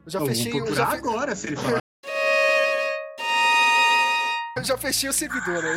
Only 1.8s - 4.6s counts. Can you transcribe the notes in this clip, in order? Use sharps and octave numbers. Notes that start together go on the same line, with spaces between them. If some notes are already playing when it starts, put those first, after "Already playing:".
C#5 D#5
A#5 D#6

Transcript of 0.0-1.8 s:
Eu já Eu fechei. vou Eu procurar já, fe- agora se ele falar.